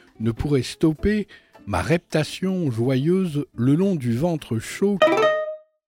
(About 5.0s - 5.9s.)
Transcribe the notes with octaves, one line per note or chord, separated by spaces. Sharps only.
D#5
E4
G4
A4
D#5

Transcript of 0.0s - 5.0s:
ne pourrait stopper ma reptation joyeuse le long du ventre chaud